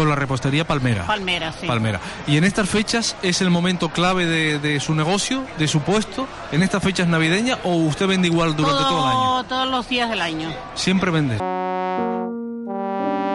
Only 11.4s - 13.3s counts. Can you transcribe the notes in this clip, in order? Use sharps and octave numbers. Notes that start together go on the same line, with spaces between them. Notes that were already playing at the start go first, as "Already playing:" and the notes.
Already playing: F#3 C#4
A#3
G3
C#4
D4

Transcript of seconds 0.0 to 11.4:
Con la repostería Palmera. Palmera, sí. Palmera. Y en estas fechas es el momento clave de, de su negocio, de su puesto, en estas fechas navideñas o usted vende igual durante todo, el año. Todos los días del año. Siempre vende.